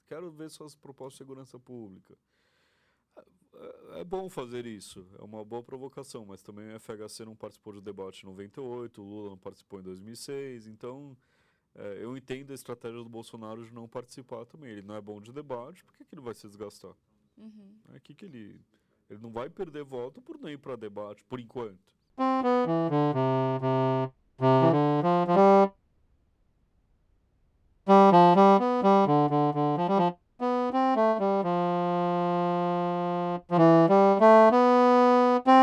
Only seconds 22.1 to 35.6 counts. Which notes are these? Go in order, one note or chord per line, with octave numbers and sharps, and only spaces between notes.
C4
B3
E3
D3
C3
C3
C3
E3
D3
F3
F3
G3
G3
F3
G3
B3
G3
D3
D3
D3
F3
G3
F3
B3
C4
A3
G3
F3
F3
E3
G3
A3
B3
C4